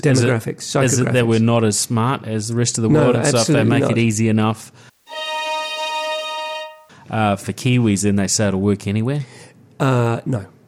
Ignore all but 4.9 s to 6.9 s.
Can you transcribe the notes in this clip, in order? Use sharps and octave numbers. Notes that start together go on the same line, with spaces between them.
D#5 A#5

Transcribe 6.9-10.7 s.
uh, for Kiwis, then they say it'll work anywhere? Uh, no.